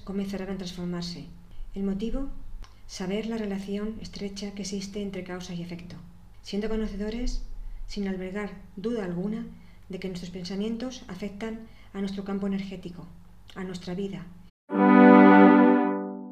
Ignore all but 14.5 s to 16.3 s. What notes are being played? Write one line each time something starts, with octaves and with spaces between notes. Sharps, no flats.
G3 B3 D4